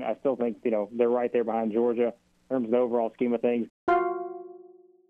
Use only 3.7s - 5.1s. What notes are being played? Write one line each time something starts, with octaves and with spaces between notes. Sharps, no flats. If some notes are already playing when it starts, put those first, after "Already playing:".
F4 F#4 F5 C6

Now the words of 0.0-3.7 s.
I still think you know they're right there behind Georgia in terms of the overall scheme of things.